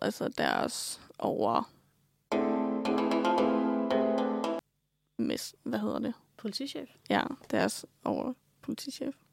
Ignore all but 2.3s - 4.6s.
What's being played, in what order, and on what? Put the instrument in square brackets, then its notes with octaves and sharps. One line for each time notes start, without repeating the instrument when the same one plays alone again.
[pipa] D3 [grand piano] A3 C4 E4 G#4
[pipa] D3 [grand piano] A3 C4 E4 G#4
[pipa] E3
E3
F3
[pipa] E3 [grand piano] A3 C4 G#4 B4
[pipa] C3 [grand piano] A3 C4 G#4 B4
[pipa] D3
E3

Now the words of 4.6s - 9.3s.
Mes, hvad hedder det? Politichef? Ja, deres over politichef.